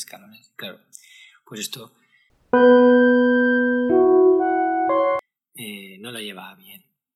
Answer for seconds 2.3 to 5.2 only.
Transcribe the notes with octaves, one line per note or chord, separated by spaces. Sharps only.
B3 B4 G6
E4 F#4
F#5
C#5 C6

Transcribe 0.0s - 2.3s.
escalones. Claro, pues esto